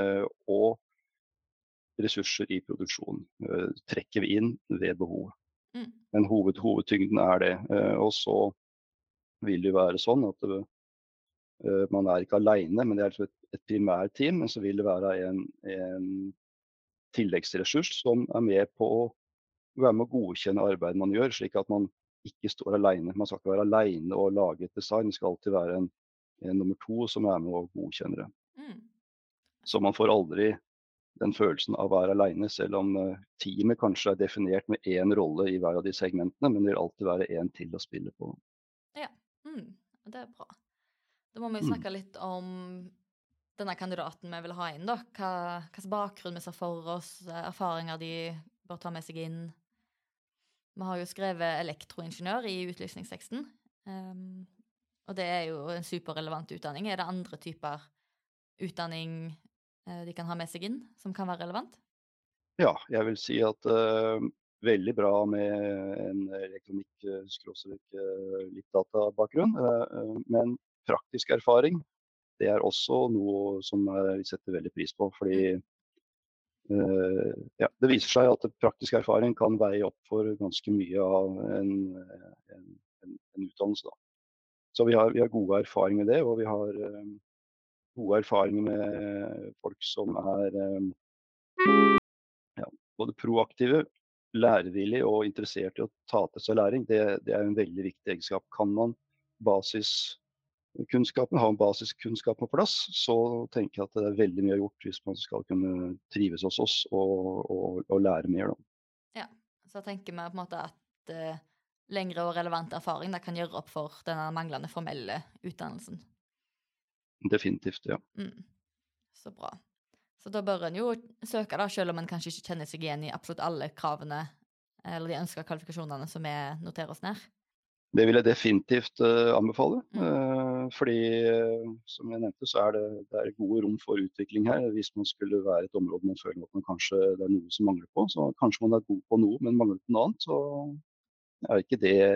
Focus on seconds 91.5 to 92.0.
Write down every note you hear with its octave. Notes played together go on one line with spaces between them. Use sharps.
F#4
G#3 C#4 F4 G4 G#4